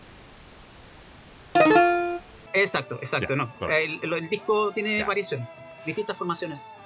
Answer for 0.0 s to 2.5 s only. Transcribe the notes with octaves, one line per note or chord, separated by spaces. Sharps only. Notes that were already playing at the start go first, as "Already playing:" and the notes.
F4
D#5
D#4
A4
F4